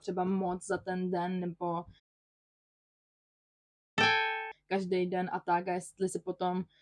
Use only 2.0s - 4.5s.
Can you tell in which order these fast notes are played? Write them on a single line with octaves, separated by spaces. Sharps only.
A4 G5 G#5